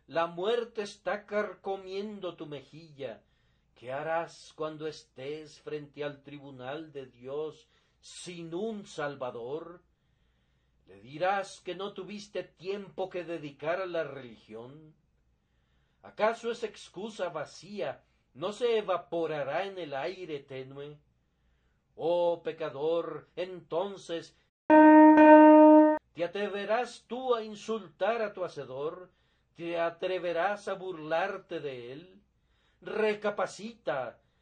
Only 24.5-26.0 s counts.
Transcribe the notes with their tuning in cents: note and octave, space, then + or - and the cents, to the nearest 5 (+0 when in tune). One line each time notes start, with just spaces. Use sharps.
D#4 -15
D#4 -25